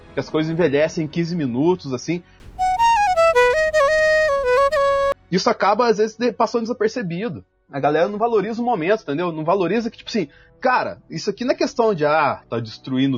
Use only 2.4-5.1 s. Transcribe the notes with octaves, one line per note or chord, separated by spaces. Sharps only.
F#5
A#5
G#5
F#5
E5
B4
D#5
D#5
C#5
D#5
C#5
B4
C#5
D#5
C#5